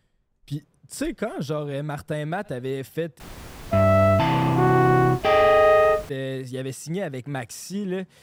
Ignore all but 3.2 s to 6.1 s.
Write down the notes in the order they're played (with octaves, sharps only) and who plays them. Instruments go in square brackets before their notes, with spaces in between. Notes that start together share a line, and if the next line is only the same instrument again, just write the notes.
[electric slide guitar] G2 [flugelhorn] E5
[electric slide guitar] C3 E3 A5
[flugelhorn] F#4
[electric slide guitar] G#4 A4 G5 [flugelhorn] D#5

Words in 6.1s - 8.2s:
euh, il avait signé avec Maxi, là,